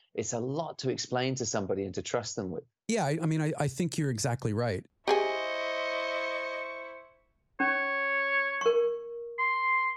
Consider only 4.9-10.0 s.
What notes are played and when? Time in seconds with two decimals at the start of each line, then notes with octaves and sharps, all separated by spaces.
5.08 E4 G4 G#4 C5 D#5 G#5 C#6
7.60 C#4 C#5
8.61 A#4 C#6
9.39 C6